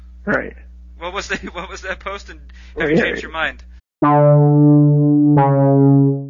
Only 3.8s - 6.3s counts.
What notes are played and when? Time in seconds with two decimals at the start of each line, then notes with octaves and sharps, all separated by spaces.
4.02 D3
5.36 C#3